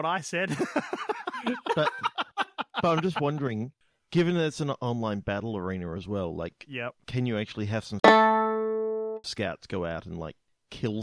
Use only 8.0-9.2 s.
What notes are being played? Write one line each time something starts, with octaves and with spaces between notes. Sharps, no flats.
A3 A4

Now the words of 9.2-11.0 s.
scouts go out and like kill